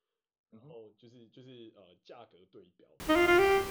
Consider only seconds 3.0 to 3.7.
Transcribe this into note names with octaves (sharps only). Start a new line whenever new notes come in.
D#4
F4
F4
G4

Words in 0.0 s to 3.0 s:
然后就是就是呃价格对标。